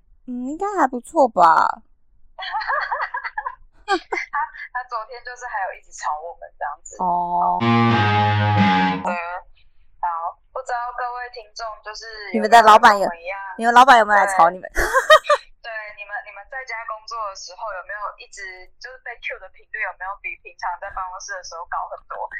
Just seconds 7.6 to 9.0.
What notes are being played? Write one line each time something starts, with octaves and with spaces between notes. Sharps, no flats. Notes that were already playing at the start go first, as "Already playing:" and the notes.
Already playing: A#2
G#2
F#2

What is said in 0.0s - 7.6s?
嗯，应该还不错吧。他他昨天就是还有一直吵我们这样子哦。